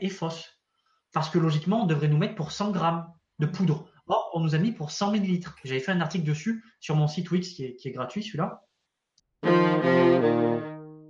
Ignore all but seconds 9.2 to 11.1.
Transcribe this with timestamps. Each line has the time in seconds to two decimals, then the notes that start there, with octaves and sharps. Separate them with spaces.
9.44 D#3 F3
9.83 C3 F3
10.21 A#2 D#3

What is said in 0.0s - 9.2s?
est fausse. Parce que logiquement, on devrait nous mettre pour 100 grammes de poudre. Or, on nous a mis pour 100 millilitres. J'avais fait un article dessus sur mon site Wix qui est, qui est gratuit, celui-là.